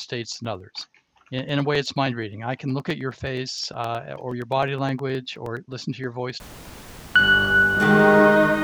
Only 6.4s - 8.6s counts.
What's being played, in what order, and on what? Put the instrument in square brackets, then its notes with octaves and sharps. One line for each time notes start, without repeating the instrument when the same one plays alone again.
[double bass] G1 [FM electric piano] F#6
[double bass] D#3 [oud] G#3 F#4 G4 [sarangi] D#4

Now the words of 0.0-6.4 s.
states in others. In, in a way, it's mind reading. I can look at your face uh, or your body language or listen to your voice